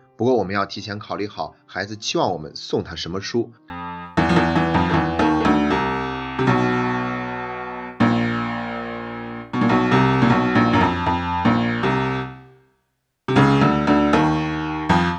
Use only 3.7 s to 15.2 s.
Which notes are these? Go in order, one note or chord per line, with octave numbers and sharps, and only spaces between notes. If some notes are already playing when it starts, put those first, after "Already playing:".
Already playing: F2
E2 E3
F3
E2 E3
E2 E3
F2 F3
D#3
E2 E3
D#2 D#3
D#3
D2 D3
C2 C3
C3
B1 B2
A#1 A#2
B2
A#2
B1 B2
C2 C3
A#2
B1 B2
A#1 A#2
F#2
F2
F2
A#1 A#2
C2 C3
C3
C#2 C#3
D2 D3
D2 D3
D#2 D#3
F2 F3